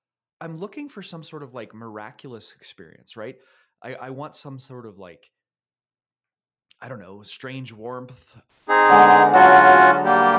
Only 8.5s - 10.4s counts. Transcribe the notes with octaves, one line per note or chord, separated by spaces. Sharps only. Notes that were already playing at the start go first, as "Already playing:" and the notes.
C4 D#4 G#4
D3 G#3 B3
F#3 C#4 F4 F#4 A4
G3 A#3 G4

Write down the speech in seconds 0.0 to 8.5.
I'm looking for some sort of like miraculous experience, right? I, I want some sort of like, I don't know, strange warmth.